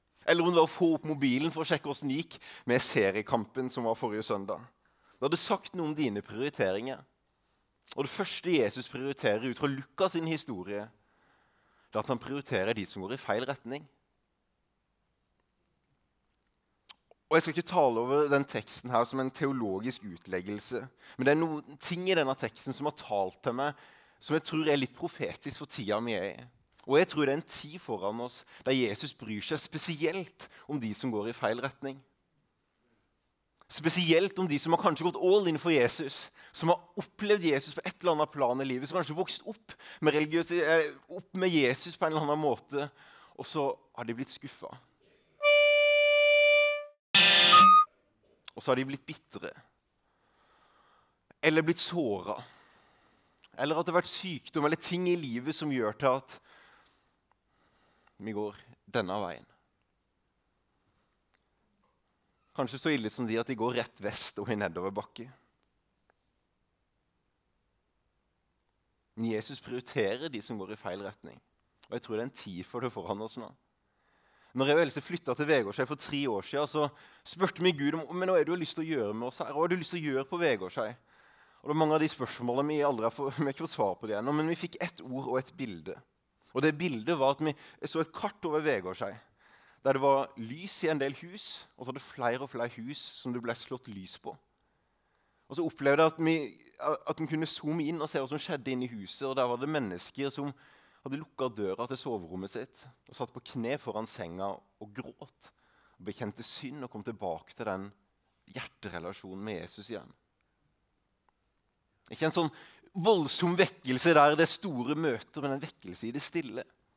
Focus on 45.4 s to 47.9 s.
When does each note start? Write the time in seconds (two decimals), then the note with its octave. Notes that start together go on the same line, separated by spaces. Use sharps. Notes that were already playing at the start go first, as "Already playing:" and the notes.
45.43 D5
47.15 F3 G3
47.52 D#6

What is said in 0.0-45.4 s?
Eller om det var å få opp mobilen for å sjekke åssen det gikk med seriekampen som var forrige søndag. Det hadde sagt noe om dine prioriteringer. Og Det første Jesus prioriterer ut fra Lukas' sin historie, det er at han prioriterer de som går i feil retning. Og Jeg skal ikke tale over den teksten her som en teologisk utleggelse. Men det er noen ting i denne teksten som har talt til meg, som jeg tror er litt profetisk for tida vi er i. Og jeg tror det er en tid foran oss der Jesus bryr seg spesielt om de som går i feil retning. Spesielt om de som har kanskje gått all in for Jesus, som har opplevd Jesus på et eller annet plan i livet, som kanskje har vokst opp med, eh, opp med, Jesus på en eller annen måte, og så har de blitt skuffa.